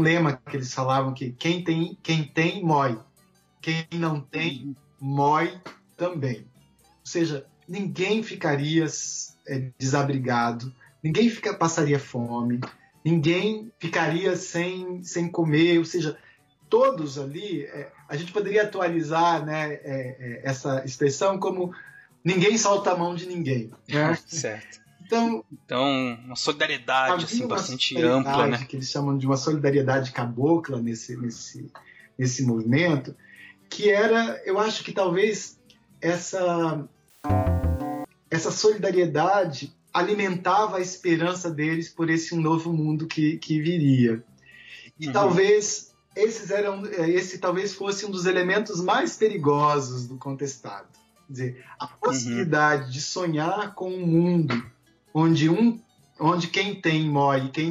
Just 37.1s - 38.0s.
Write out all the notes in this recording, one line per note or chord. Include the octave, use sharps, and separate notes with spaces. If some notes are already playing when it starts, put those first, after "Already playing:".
D3
G2 C3
F2
E2
D3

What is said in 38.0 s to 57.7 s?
essa solidariedade alimentava a esperança deles por esse novo mundo que, que viria. E uhum. talvez esses eram, é, esse talvez fosse um dos elementos mais perigosos do contestado. Quer dizer, a possibilidade uhum. de sonhar com um mundo onde um onde quem tem mói e quem